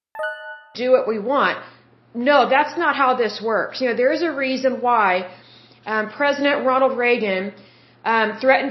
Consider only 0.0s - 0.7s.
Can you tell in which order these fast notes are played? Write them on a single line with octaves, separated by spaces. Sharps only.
A5 D#5 F#6